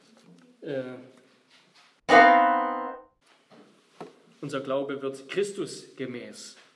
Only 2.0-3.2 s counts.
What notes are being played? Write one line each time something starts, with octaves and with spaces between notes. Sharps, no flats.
B3 C4 D#4 B4 F5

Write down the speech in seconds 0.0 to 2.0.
äh,